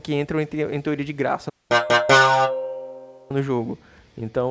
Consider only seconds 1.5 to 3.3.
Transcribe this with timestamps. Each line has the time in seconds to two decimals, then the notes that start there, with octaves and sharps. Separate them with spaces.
1.71 A#2
1.90 A#2
2.09 C3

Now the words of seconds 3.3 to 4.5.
no jogo. Então